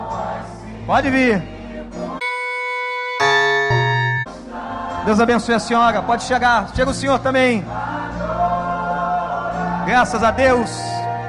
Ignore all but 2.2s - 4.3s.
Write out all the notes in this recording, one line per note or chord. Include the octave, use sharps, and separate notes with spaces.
B4 C#7
C#3 A5 G#6 A6
B2 A#5